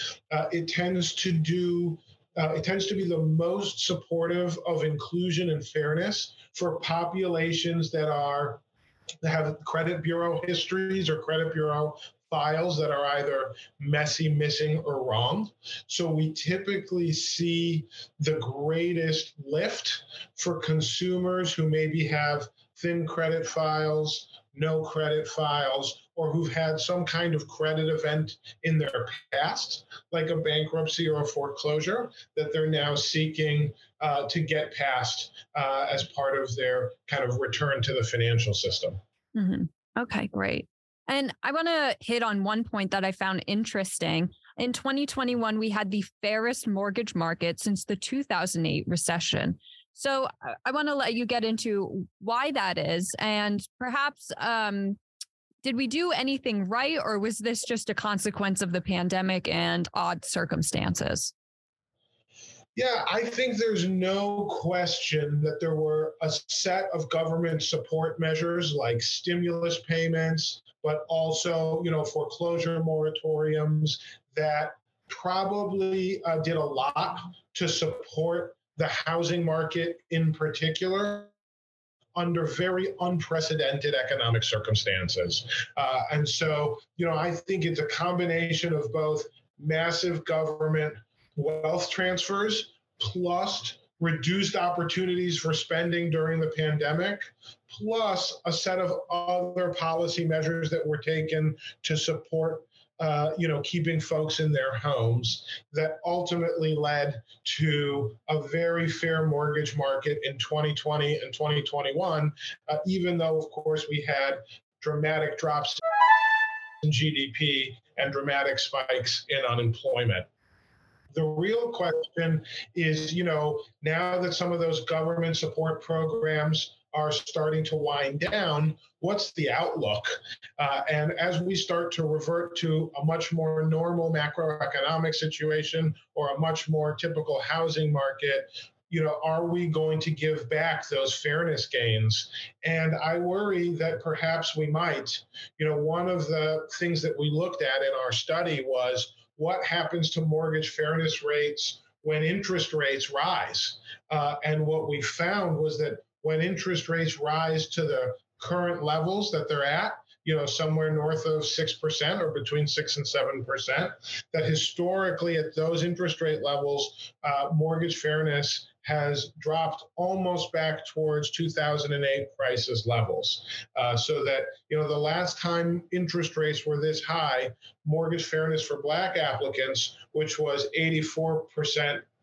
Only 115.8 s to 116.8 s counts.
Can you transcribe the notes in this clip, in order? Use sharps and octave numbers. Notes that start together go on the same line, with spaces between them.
E5
G#5
B5
A5